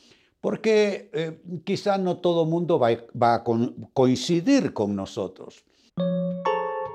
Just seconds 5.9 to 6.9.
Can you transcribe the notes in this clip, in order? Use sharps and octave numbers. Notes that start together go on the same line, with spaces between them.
F3 C#5
G#4 A4 C5 A5 A#5 C#6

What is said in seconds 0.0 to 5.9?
porque eh, quizá no todo mundo va a coincidir con nosotros,